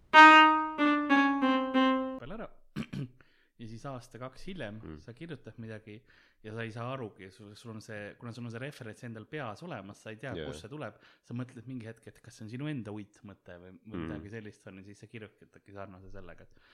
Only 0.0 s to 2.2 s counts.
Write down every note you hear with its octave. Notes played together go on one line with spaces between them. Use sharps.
D#4
D4
C#4
C4
C4